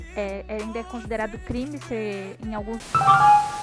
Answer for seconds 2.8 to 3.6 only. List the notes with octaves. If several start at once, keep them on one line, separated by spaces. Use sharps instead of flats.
E6
G5
D6
F6
G#5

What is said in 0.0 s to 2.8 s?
é, ainda é considerado crime ser em alguns